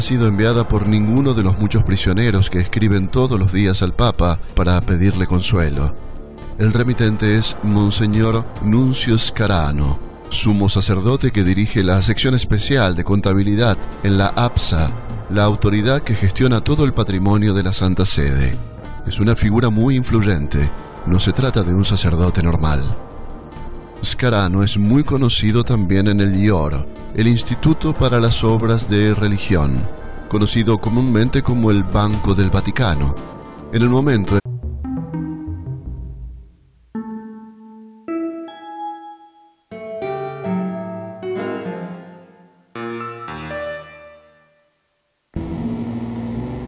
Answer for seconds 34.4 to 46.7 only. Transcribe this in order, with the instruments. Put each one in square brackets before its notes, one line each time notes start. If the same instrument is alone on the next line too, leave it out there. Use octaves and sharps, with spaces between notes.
[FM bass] B2
D2
C4
E3
D#4
F2
C3
A#1
[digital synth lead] A3
E4
G#5
[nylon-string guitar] A3
C#3 G4
A2 F#3 E5
F#4
G#3 C4 E4 G#4 A#4 F5
F3
[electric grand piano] A#2
E6
D#2
D5
[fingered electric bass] F2 A2 E3
A#1 G2 A#3 B3
D2 B2